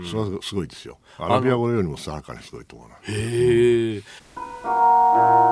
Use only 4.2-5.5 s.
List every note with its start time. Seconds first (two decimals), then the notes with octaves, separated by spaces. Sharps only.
4.36 B4
4.64 A#3 F#4
5.12 A#2 E4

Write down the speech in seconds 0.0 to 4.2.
それはすごいですよ。アラビア語よりもさらかにすごいと思うな。へえ